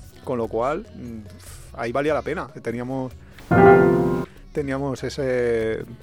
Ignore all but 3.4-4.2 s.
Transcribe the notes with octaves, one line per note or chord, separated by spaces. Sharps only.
D2 C3 F3 B3 F4
G4
F4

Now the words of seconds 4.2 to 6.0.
teníamos ese,